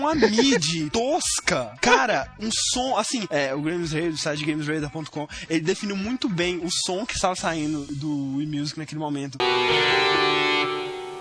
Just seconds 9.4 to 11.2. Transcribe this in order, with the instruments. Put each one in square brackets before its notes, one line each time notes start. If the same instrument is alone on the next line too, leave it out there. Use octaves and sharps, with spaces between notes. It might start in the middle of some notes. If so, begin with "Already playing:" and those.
Already playing: [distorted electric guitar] B2 [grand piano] F#4 G4 A#4 B4
[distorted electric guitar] D3 [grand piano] A#4
[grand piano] G4
F#4